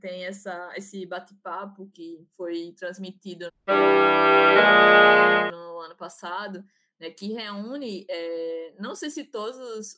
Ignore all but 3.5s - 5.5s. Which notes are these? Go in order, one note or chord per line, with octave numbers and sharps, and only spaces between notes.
G2 E3 G3
A#2 F3 G#3